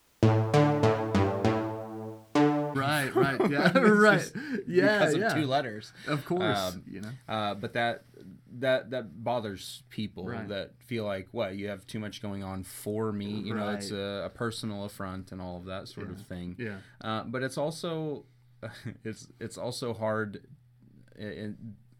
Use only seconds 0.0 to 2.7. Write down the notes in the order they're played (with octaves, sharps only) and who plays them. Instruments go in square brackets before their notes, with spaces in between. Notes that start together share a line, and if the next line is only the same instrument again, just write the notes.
[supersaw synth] A2
D3
A2
G2
A2
D3